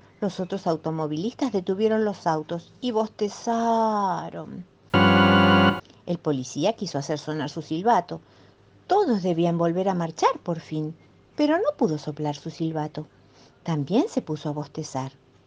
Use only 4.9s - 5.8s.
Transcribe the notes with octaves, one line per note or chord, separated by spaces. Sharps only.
G2 F3 C#4 B4 F#5 F6